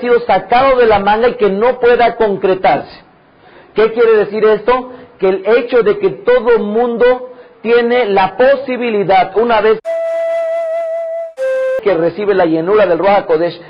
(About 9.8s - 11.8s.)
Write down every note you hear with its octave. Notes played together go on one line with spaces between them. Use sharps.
E5
C5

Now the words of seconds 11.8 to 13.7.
que recibe la llenura del Roja Kodesh